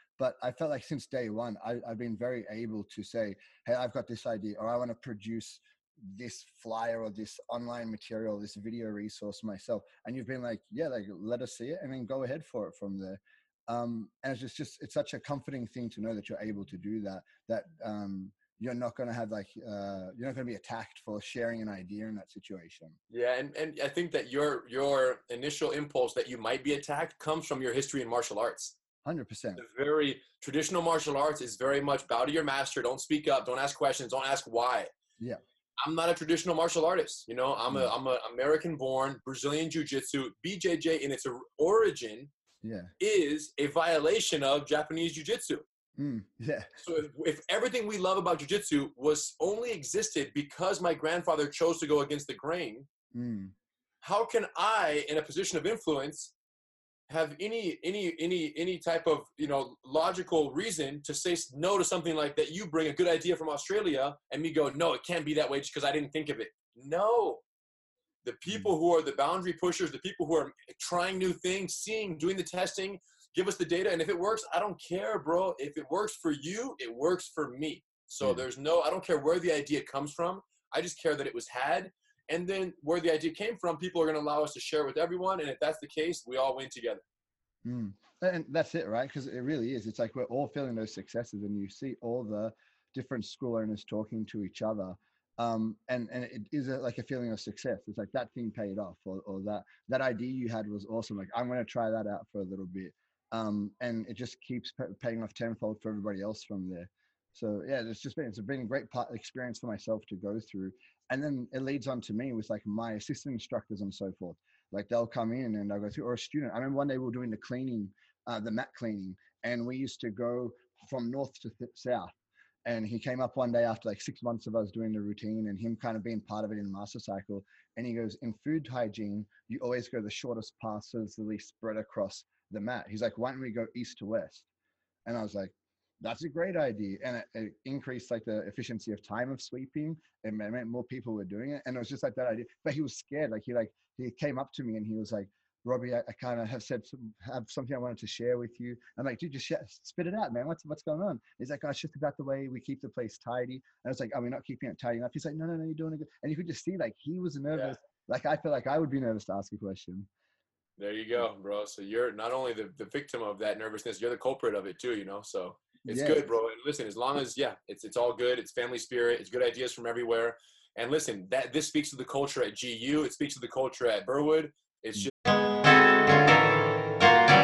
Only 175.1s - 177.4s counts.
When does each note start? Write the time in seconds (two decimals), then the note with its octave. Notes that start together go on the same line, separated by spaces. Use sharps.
175.25 G#3 B3
175.64 G#3 C4 E4 F#4 A4 D#5
176.07 D3 C#4 F4
176.27 A2 D#3 E3 A4 A#4
177.00 A#3 F4 F#4 A#4
177.28 E3 F#3 G3 C#4 D5